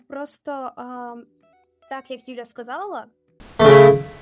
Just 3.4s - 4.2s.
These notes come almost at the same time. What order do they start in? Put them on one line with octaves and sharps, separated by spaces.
A3 C#3 E4